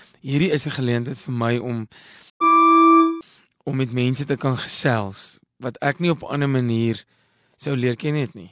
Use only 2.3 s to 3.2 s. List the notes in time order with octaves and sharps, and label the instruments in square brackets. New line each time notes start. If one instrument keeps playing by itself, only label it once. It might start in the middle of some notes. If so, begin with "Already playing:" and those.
[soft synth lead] E4 [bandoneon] D6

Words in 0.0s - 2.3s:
Hierdie is 'n geleentheid vir my om